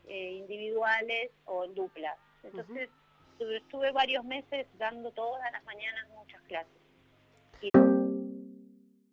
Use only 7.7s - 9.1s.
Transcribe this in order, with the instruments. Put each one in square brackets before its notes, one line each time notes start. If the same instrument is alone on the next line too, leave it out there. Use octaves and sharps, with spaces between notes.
[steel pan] G3 A#3 C4 G4